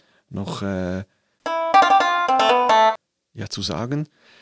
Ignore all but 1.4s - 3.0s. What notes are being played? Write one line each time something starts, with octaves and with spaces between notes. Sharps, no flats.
E4
G4
F4
G4
F4
C4
A3
B3
A3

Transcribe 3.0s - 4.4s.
ja, zu sagen.